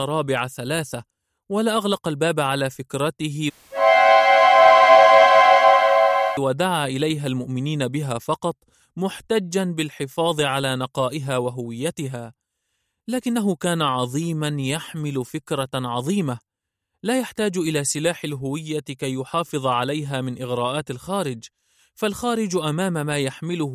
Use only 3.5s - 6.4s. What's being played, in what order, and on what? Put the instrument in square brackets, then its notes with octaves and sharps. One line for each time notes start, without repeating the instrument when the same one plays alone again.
[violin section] C#5 E5 F#5 G5 C6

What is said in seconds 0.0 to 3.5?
رابع ثلاثة ولأغلق الباب على فكرته